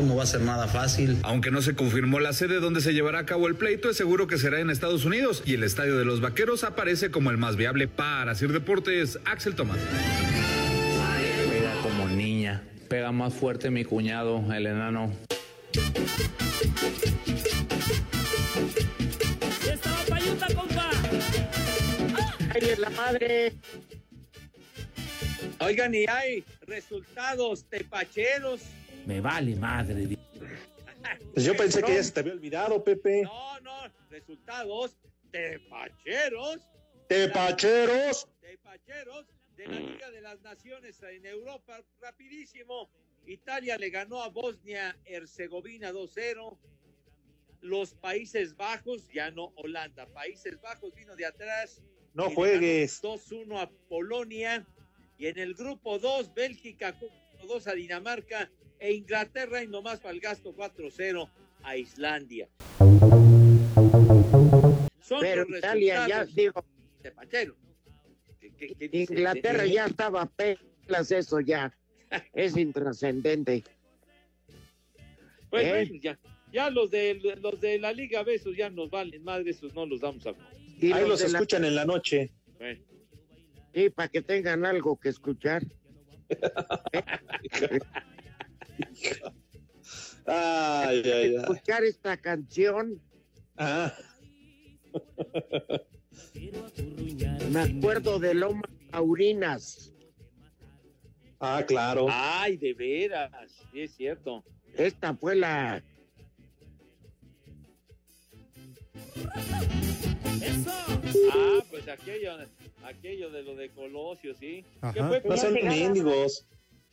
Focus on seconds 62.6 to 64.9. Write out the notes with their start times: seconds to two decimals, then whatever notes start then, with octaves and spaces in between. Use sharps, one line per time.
62.81 G2
62.91 G#2
63.02 A2
63.12 A#2
63.77 A2
63.94 A#2
64.10 A2
64.17 G#2
64.33 C#3
64.41 D3
64.53 C#3
64.63 D3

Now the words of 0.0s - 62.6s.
no va a ser nada fácil. Aunque no se confirmó la sede donde se llevará a cabo el pleito, es seguro que será en Estados Unidos y el estadio de los Vaqueros aparece como el más viable para Sir Deportes. Axel Tomás. Pega como niña. Pega más fuerte mi cuñado, el enano. Estaba payuta, compa. ¡Ay, es la madre! Oigan, y hay resultados tepacheros. Me vale madre. Pues yo pensé que ya se te había olvidado, Pepe. No, no, resultados tepacheros. ¡Tepacheros! Tepacheros de la Liga de las Naciones en Europa. Rapidísimo. Italia le ganó a Bosnia-Herzegovina 2-0. Los Países Bajos, ya no Holanda, Países Bajos vino de atrás. No juegues. ganó 2-1 a Polonia. Y en el grupo 2, Bélgica 2 a Dinamarca e Inglaterra y nomás para el gasto 4-0 a Islandia.